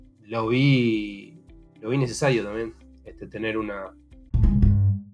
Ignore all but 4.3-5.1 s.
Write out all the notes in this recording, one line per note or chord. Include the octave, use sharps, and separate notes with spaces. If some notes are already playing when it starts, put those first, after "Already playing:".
A2
G#3
B2
G2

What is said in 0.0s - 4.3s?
lo vi, lo vi necesario también, este, tener una,